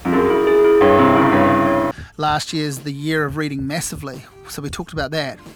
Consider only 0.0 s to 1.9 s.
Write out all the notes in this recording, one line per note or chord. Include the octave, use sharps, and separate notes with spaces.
F2
F#2 G#4
E4
G#4
E4
G2 C#5
C3 E4
C#3 E4
G2 C#5
E4
C#5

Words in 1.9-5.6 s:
last year's The Year of Reading Massively. So we talked about that.